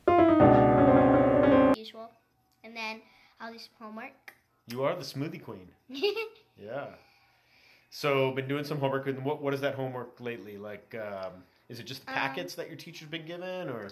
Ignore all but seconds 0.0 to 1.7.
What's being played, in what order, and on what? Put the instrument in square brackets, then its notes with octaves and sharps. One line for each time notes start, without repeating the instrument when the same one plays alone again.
[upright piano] F4
E4
D#4
C#2 B2 D4
C#4
C4
C#4
C#4
D4
C#4
C4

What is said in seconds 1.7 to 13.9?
usual, and then I'll do some homework. You are the smoothie queen. Yeah. So, been doing some homework. And what what is that homework lately? Like, um, is it just the packets that your teacher's been given, or